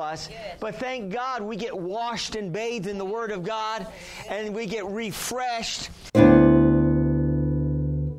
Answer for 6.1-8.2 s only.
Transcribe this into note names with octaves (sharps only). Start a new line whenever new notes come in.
D2 B3 D4 E4 C5